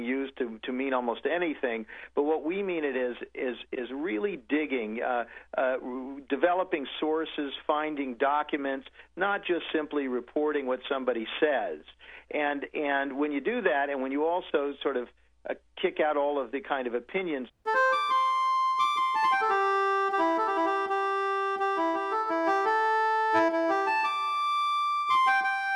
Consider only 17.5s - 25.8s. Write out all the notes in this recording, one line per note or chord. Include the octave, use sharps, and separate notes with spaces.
A4
C5
D6
C6
D6
C6
A5
C6
G5
A4
G4
G4
E4
A4
G4
E4
G4
G4
G4
E4
G4
A4
E4
G4
A4
E4
E4
G4
A5
D6
C6
G5
G5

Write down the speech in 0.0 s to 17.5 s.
used to to mean almost anything, but what we mean it is is is really digging, uh, uh, developing sources, finding documents, not just simply reporting what somebody says. And and when you do that, and when you also sort of uh, kick out all of the kind of opinion